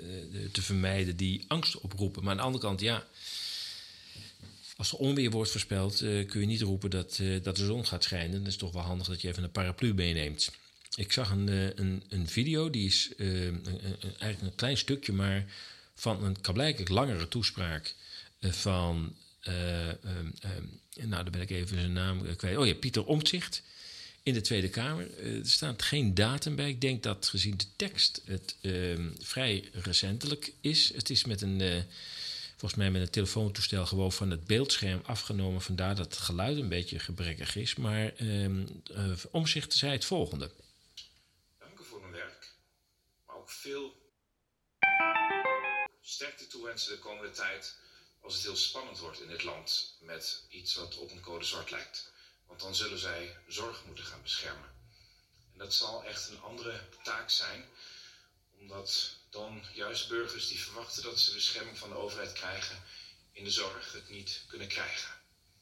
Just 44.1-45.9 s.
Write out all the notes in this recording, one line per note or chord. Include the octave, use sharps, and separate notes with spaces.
G5
E4
A5
G4
C5
G#5